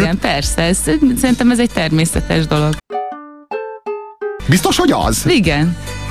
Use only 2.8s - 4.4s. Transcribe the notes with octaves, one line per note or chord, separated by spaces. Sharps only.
G#4 D5 F#5
D4
A4 C5 A5
G#4 A5
G4 G#4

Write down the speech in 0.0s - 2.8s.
igen, persze. Ez, szerintem ez egy természetes dolog.